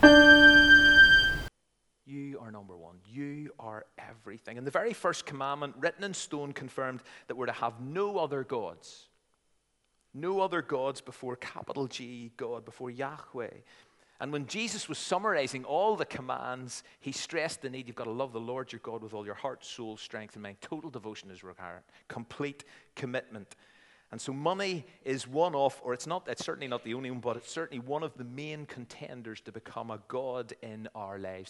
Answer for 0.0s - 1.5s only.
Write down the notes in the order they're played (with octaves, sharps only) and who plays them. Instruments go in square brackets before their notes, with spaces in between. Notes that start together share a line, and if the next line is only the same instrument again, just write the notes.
[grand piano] D4 [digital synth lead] G6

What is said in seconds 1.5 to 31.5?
you are number one. You are everything. And the very first commandment, written in stone, confirmed that we're to have no other gods. No other gods before capital G, God, before Yahweh. And when Jesus was summarizing all the commands, he stressed the need you've got to love the Lord your God with all your heart, soul, strength, and mind. Total devotion is required, complete commitment. And so money is one of, or it's not, it's certainly not the only one, but it's certainly one of the main contenders to become a God in our lives